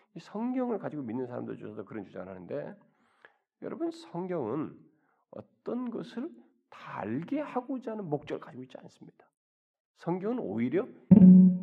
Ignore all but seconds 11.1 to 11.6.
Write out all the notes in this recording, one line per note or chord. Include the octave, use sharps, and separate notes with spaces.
F#3
A3
F#3